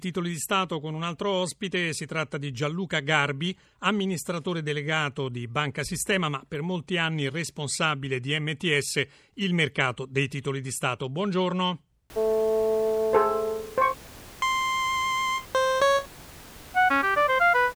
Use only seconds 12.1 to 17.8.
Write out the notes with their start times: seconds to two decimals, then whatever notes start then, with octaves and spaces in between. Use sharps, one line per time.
12.16 A3
13.13 G#4 A4 C5
13.78 C5 C#6
14.42 C6
15.55 C5
15.82 C#5
16.76 F#5
16.90 C#4
17.03 G4
17.16 D5
17.29 C5
17.40 F5
17.55 B4